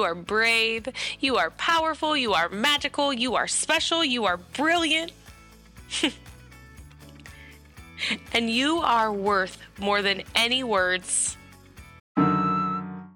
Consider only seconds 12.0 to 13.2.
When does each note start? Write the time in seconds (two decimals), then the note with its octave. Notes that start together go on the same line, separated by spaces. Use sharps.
12.17 F#2 D3 D#3 E6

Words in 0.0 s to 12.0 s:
are brave. You are powerful. You are magical. You are special. You are brilliant. and you are worth more than any words